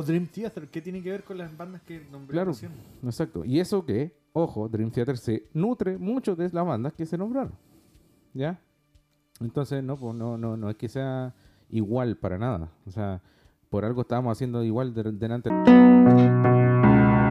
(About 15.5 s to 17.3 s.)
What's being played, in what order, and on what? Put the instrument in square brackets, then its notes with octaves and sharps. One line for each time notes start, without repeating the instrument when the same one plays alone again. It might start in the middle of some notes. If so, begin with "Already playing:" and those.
Already playing: [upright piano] F#3 D#4
[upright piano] F#3 [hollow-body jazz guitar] B3
[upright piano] B2
B2
C#2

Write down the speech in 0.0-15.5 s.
Dream Theater, ¿qué tiene que ver con las bandas que nombré Claro, recién? exacto. Y eso que, ojo, Dream Theater se nutre mucho de las bandas que se nombraron. ¿Ya? Entonces, no, pues no, no, no es que sea. igual para nada. O sea, por algo estábamos haciendo igual de- delante